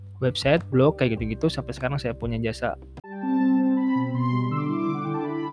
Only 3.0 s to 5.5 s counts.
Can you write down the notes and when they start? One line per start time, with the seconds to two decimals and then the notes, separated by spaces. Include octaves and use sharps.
3.04 G3 A5
3.12 G5
3.21 C4 A5
3.40 C4
3.60 C4
3.77 C4 B5
3.95 B2
4.14 B2 C6
4.32 G3
4.50 D3 E6
4.57 D6
4.65 C6
4.69 E4 D6
4.87 D3
4.94 F#5
5.05 D3 G5
5.14 A5
5.24 E4 B5